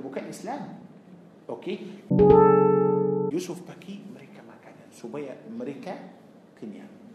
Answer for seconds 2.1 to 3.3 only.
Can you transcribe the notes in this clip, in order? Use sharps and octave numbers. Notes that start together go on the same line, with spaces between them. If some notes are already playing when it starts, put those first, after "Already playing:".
Already playing: C#3 F#3 B3 D4
G#4
A4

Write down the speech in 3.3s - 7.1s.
Yusuf bagi mereka makanan supaya mereka kenyang.